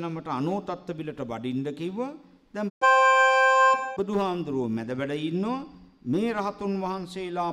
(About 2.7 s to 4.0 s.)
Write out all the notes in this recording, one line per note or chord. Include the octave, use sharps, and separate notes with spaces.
C5 G5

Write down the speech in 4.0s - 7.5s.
බුදුහාමුදුරුවෝ මැද වැඩ ඉන්නවා. මේ රහතුන් වහන්සේලා